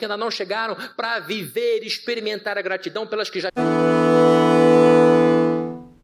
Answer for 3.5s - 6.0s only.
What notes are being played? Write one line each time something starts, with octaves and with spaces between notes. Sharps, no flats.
D3 E3 B3